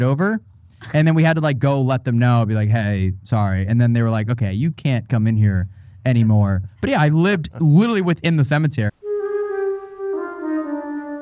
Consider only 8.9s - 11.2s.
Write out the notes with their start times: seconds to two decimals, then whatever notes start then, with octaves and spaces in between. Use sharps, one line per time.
9.03 G#4
9.20 G4
9.26 G#4
9.49 G4
9.95 G4
10.13 D#4
10.17 F4
10.41 D#4
10.64 D4
10.86 D4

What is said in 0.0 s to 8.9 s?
over. And then we had to like go let them know, be like, hey, sorry. And then they were like, okay, you can't come in here anymore. But yeah, I lived literally within the cemetery.